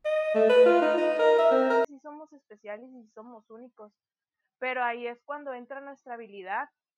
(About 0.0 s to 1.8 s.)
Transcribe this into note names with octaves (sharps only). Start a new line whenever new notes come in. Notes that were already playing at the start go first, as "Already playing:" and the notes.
D#5
A3
B4
F4
D#4
D#5
A#4
E5
C4
A#4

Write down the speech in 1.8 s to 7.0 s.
sí somos especiales y sí somos únicos. Pero ahí es cuando entra nuestra habilidad